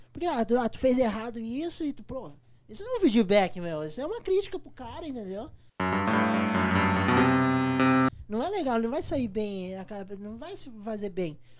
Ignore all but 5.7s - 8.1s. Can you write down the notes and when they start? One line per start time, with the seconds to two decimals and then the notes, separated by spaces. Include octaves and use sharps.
5.80 F#2
5.92 G2
6.07 A2
6.13 G2
6.34 G2
6.54 F#2
6.71 F#2
6.75 G2
6.96 G2
7.08 B2
7.17 C3
7.79 C3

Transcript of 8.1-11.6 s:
Não é legal, não vai sair bem, não vai se fazer bem.